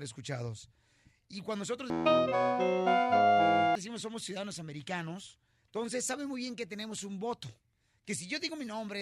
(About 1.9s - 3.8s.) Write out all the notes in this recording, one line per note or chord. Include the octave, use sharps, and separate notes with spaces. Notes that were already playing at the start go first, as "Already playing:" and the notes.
Already playing: E2
B2 D#5
C5
B3 C#5
F#3 C5
B3 F5
G#2 F5
E3